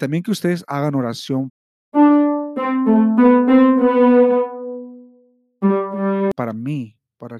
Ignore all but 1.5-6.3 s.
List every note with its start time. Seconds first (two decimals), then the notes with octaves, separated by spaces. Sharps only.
1.95 D4
2.57 C4
2.87 A3
3.18 B3
3.48 C4
3.80 B3
5.63 G3
5.94 G3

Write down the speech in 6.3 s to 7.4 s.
para mí, para